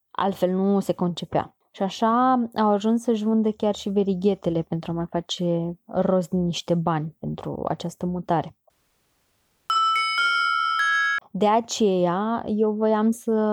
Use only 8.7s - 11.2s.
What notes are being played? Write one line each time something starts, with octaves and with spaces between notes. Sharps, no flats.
E6
C#7
F6
G#6